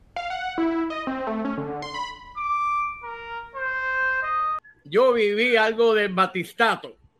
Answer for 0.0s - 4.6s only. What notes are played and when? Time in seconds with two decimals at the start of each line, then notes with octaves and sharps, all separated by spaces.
0.16 F5
0.30 F#5
0.58 E4
0.90 D#5
1.07 C4
1.27 A3
1.45 C#4
1.57 D3
1.82 C6
1.94 B5
2.37 D6
3.03 A#4
3.55 C5
4.23 D#5